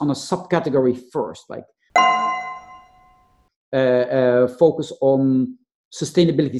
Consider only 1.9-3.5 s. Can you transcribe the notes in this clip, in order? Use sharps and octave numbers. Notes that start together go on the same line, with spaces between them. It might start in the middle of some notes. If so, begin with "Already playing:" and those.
F#5 C6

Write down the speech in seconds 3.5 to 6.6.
uh, uh, focus on sustainability